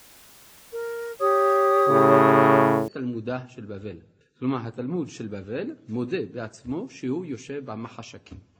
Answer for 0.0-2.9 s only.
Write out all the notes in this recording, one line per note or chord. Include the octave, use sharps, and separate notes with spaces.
A#4
G4 C#5 D#6
A2 C#3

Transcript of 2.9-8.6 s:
תלמודה של בבל. כלומר, התלמוד של בבל מודה בעצמו שהוא יושב במחשקים.